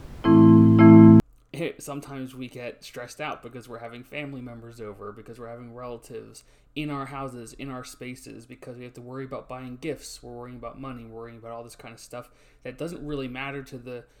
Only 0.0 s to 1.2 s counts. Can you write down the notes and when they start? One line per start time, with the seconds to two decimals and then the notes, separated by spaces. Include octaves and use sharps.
0.24 A2 E3 A3 C4 E4
0.79 A2 E3 A3 C4 E4